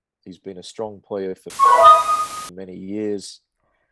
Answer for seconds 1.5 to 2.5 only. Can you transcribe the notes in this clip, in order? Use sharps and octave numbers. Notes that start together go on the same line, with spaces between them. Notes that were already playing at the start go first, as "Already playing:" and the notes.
C#6
B4
B5
E5
D#6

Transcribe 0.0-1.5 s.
he's been a strong player for